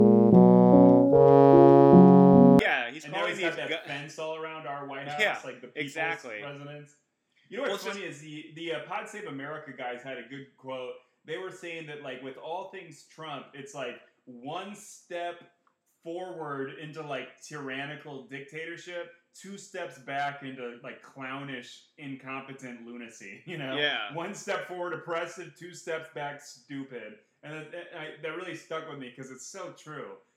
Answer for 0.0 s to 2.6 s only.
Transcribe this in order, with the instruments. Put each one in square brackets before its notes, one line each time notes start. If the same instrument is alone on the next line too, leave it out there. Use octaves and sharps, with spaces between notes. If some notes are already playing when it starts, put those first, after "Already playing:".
Already playing: [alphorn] A#2 [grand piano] G#3
[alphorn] B2 [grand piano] F#3
[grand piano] C#4
[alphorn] C#3 [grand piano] A#4
[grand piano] F4
F#3
B3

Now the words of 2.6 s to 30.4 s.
yeah, he's and now calling he's got that gu- fence all around our White House, Yeah, like the people's exactly. residence. You know what's Well, funny is the the uh, Pod Save America guys had a good quote. They were saying that like with all things Trump, it's like one step forward into like tyrannical dictatorship, two steps back into like clownish, incompetent lunacy. You know, Yeah. one step forward, oppressive, two steps back, stupid. And that, that, I, that really stuck with me because it's so true.